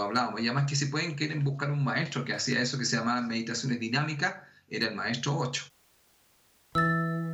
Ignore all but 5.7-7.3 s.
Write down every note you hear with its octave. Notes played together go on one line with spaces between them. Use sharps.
E3 E6 A6